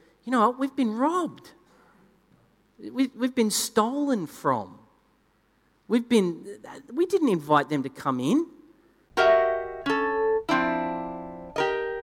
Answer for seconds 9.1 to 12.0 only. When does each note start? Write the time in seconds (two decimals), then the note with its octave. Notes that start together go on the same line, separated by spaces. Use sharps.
9.17 F#4 G4 A#4 D#5 E5 F#5
9.86 C#4 A4
10.49 F3 C4 D4 E4
11.56 G4 A#4 D#5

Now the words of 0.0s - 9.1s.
you know what, we've been robbed. We, we've been stolen from. We've been, we didn't invite them to come in,